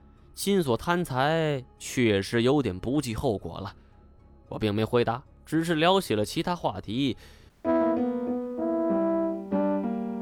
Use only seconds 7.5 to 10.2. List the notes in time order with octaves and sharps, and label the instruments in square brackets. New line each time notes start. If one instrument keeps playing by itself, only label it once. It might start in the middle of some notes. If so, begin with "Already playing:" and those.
[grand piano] B3 [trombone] E4
[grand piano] A#3
B3
B3
[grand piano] A#3 [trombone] E4
[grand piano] G3
[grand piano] G3 [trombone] D4
[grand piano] A#3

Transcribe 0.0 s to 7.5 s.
金锁贪财确实有点不计后果了。我并没回答，只是聊起了其他话题。